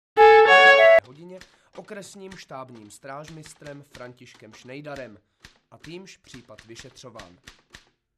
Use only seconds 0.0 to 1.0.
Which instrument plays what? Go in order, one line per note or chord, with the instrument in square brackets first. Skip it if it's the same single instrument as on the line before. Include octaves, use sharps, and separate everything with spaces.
[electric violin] A4 [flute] G#5
[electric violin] C#5 [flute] F#5
[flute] E5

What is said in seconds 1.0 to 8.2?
hodině okresním štábním strážmistrem Františkem Schneiderem a týmž případ vyšetřován.